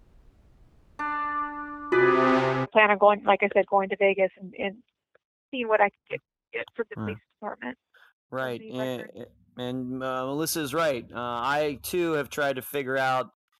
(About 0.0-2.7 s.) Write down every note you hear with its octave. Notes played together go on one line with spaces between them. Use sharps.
D4
C3 F4 F#4 G#4 B4 D5